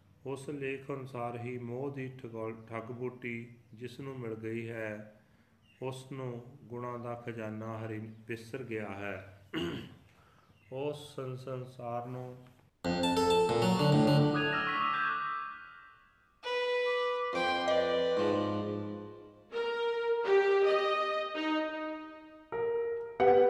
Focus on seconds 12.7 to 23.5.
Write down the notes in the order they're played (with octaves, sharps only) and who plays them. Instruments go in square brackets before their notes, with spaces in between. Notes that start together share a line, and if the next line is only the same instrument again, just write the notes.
[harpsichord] F2
A5
A4
A5
A#2
F#3
D3
A2
D3
[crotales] D6 D#6 F#6 G#6 D#7 F7
E6 F6 G#6 A#6 E7
C#6 D6 E6 B6
D6 D#6 F#6 B6
D6 F#6 G6 B6
[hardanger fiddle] B4
[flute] D6
[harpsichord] F2 D6 [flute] C5 [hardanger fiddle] G5 C6
[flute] B4 [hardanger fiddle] D5 [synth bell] D#5
[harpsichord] G#2 F3
[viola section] A#4
G4
D#5
D#4
[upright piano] A#4
B3 G4 F#5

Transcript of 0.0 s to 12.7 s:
ਉਸ ਲੇਖ ਅਨੁਸਾਰ ਹੀ ਮੋਹ ਦੀ ਠੱਗ ਬੂਟੀ ਜਿਸ ਨੂੰ ਮਿਲ ਗਈ ਹੈ ਉਸ ਨੂੰ ਗੁਣਾ ਦਾ ਖਜ਼ਾਨਾ ਹਰੀ ਵਿਸਰ ਗਿਆ ਹੈ। ਉਸ ਸੰਸਾਰ ਨੂੰ